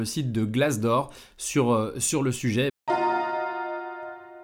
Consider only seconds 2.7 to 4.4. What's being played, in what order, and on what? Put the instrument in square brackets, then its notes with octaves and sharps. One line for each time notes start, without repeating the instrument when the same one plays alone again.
[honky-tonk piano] F4 F#4 D#5 A#5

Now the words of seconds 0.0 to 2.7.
le site de Glassdoor sur, sur le sujet.